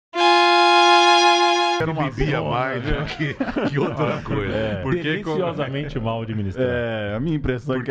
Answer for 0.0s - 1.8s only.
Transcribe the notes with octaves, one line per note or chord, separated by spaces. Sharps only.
F4 G#5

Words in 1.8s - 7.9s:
era uma bebia zona, mais do que, que outra coisa. É. Porque Deliciosamente mal administrado. É, a minha impressão é que